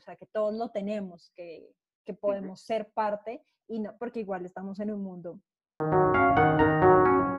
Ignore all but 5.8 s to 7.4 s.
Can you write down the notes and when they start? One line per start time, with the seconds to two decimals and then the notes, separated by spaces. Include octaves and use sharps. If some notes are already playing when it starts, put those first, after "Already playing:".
Already playing: D#3
5.92 F#3
6.14 C#4 F5
6.37 D#3 F#5
6.59 D#3 A#5
6.82 F#3
7.05 C#4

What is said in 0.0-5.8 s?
o sea, que todos lo tenemos, que, que podemos ser parte y no, porque igual estamos en un mundo